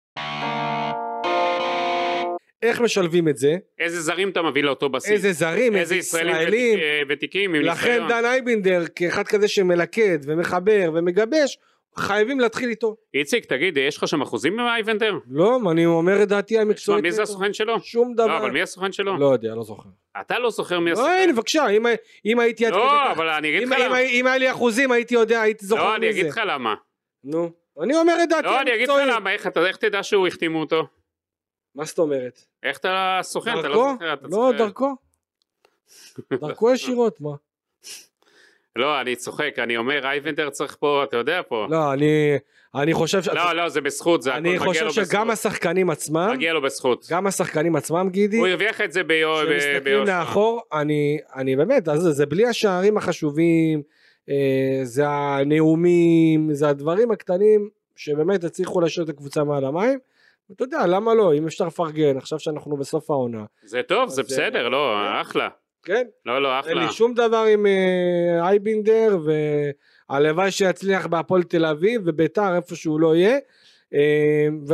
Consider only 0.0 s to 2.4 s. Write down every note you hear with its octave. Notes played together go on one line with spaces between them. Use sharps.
D2
A#3 D4
F3 D4 D#4
B3 C4